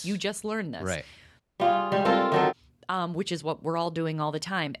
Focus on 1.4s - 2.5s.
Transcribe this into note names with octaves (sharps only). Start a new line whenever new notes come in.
G3 F4 G#4
G3 G#3
C4 F4 A4 A#4
D#3 F#3 A4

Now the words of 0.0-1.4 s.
it. You just learned this. Right.